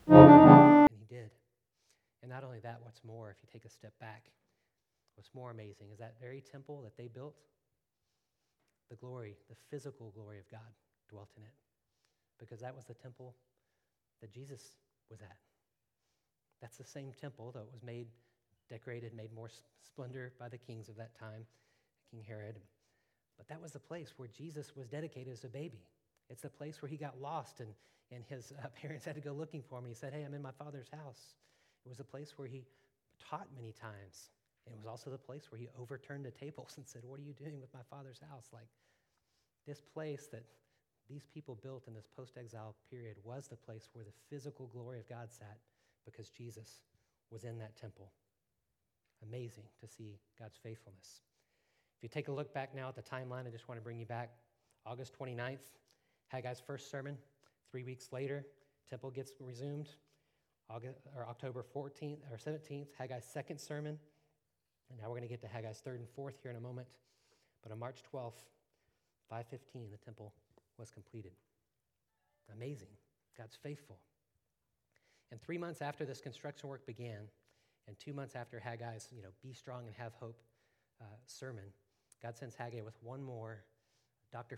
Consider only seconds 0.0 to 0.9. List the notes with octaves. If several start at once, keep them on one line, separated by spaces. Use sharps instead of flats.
F2 C#3 F3 D#4
D4
D#4
C#3 E3 G3 B3 D4